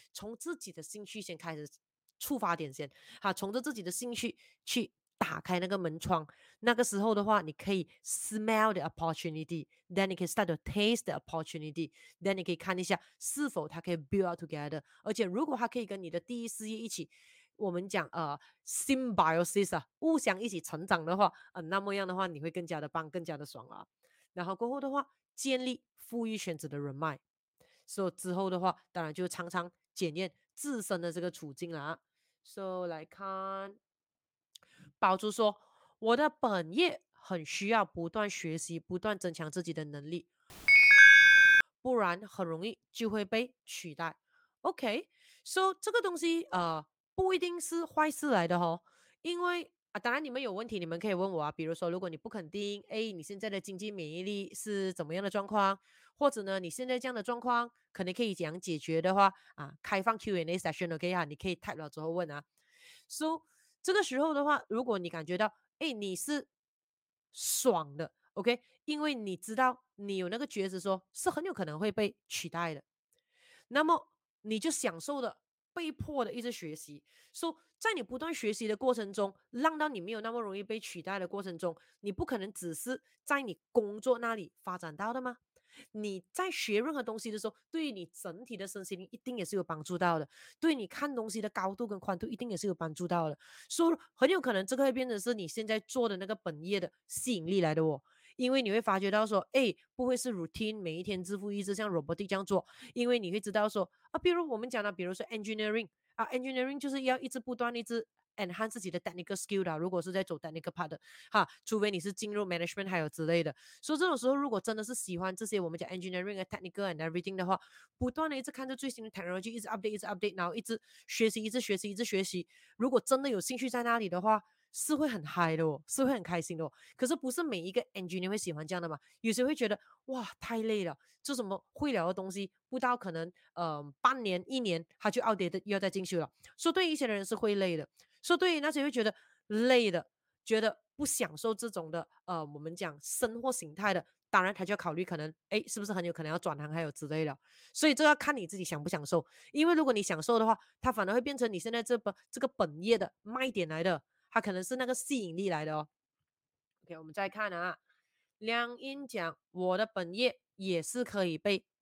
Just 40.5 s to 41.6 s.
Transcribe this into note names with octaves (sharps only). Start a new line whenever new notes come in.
C#7
D#7
C#7
G#6
G6